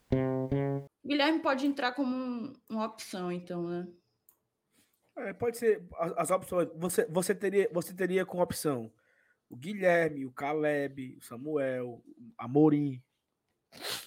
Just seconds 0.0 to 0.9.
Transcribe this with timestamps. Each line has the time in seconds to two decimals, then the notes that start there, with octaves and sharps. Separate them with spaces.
0.12 C3
0.52 C#3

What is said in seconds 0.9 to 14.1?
Guilherme pode entrar como um, uma opção, então, né? É, pode ser as, as, opções. Você, você, teria, você teria com opção o Guilherme, o Caleb, o Samuel, o Amorim.